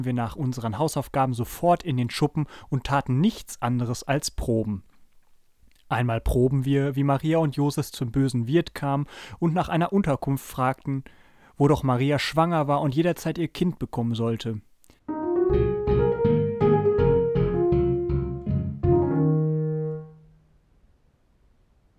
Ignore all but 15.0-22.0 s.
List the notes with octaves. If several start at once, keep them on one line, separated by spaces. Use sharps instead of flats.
D#4
F4
F#4
C2 A#2 F#3 G#4
C2 A#2 F#3 G#4
A#4
A#4
G#2 D#3 A#3
G#2 D#3 A#3 G#4
G#4
G#4
F1 F2 C#3 F3 A#4
F1 F2 C#3 F3 G#4
F4
C#2 C3 F#3
C#2 C3 F#3
F2 C#3 F3 G#3
F2 C#3 F3 G#3 F4
D#4
C#4
D#3